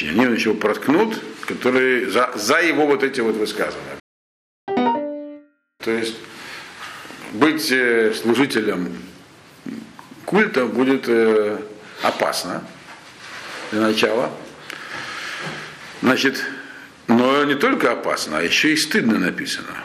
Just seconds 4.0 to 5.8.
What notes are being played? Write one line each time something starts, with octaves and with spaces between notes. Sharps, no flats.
G4
B3
A#4
D4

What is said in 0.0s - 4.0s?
Они его проткнут, которые за, за его вот эти вот высказывания.